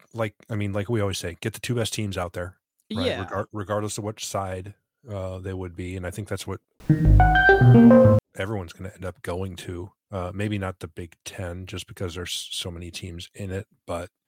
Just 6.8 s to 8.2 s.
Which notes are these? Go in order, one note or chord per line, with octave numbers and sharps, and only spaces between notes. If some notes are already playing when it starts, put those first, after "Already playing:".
D#3
G#1
F#5
G6
G4
B2
A#3
C5
A2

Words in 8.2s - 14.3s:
everyone's going to end up going to. Uh, maybe not the Big Ten, just because there's so many teams in it, but